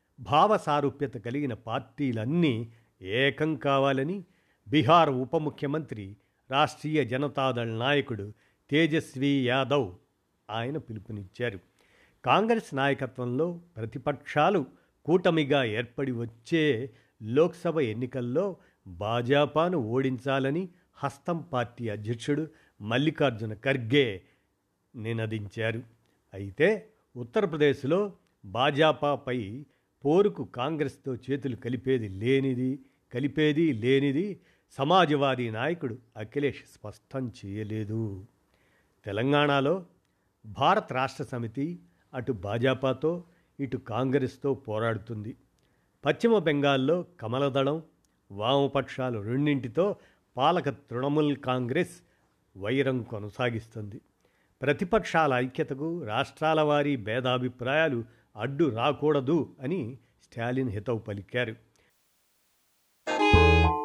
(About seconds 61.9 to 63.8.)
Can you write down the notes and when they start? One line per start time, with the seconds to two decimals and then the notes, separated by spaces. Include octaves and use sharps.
63.07 A#2 C4 D#4 D#5 A5
63.18 D#4 F#4 G#4
63.33 E2 A4 C6
63.64 F#5 A5 C6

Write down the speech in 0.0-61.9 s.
భావ సారూప్యత కలిగిన పార్టీలన్నీ ఏకం కావాలని బీహార్ ఉప ముఖ్యమంత్రి రాష్ట్రీయ జనతాదళ్ నాయకుడు తేజస్వి యాదవ్ ఆయన పిలుపునిచ్చారు. కాంగ్రెస్ నాయకత్వంలో ప్రతిపక్షాలు కూటమిగా ఏర్పడి వచ్చే లోక్సభ ఎన్నికల్లో భాజపాను ఓడించాలని హస్తం పార్టీ అధ్యక్షుడు మల్లికార్జున ఖర్గే నినదించారు. అయితే ఉత్తరప్రదేశ్లో భాజపాపై పోరుకు కాంగ్రెస్తో చేతులు కలిపేది లేనిది కలిపేది లేనిది సమాజవాదీ నాయకుడు అఖిలేష్ స్పష్టం చేయలేదు. తెలంగాణలో భారత రాష్ట్ర సమితి అటు భాజపాతో ఇటు కాంగ్రెస్తో పోరాడుతుంది. పశ్చిమ బెంగాల్లో కమలదళం వామపక్షాలు రెండింటితో పాలక తృణమూల్ కాంగ్రెస్ వైరం కొనసాగిస్తుంది. ప్రతిపక్షాల ఐక్యతకు రాష్ట్రాల వారి భేదాభిప్రాయాలు అడ్డు రాకూడదు అని స్టాలిన్ హితవు పలికారు.